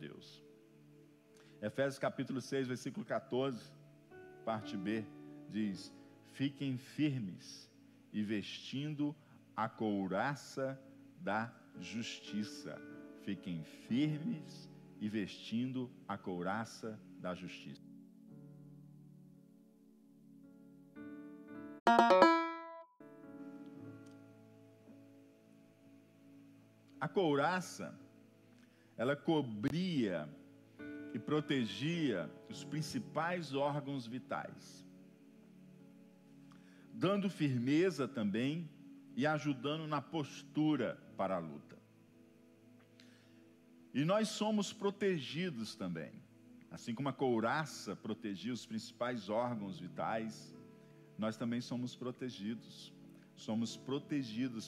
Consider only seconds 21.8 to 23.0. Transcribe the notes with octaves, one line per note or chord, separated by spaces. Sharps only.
A#3
A#3
F#3
E4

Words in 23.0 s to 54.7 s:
A couraça, ela cobria e protegia os principais órgãos vitais, dando firmeza também e ajudando na postura para a luta. E nós somos protegidos também, assim como a couraça protegia os principais órgãos vitais, nós também somos protegidos, somos protegidos